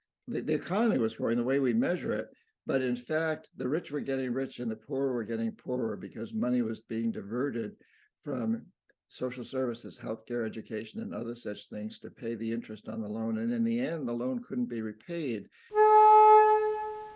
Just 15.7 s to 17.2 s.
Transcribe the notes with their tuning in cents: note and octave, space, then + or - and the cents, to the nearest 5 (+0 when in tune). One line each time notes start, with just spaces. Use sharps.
A4 -45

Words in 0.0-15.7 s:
the, the economy was growing the way we measure it but in fact the rich were getting rich and the poor were getting poorer because money was being diverted from social services healthcare education and other such things to pay the interest on the loan and in the end the loan couldn't be repaid